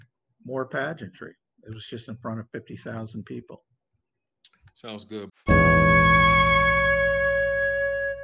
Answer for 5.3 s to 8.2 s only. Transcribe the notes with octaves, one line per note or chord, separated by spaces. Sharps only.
A#1 E2 G#2 C#5 C#6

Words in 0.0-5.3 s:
more pageantry. It was just in front of 50,000 people. Sounds good.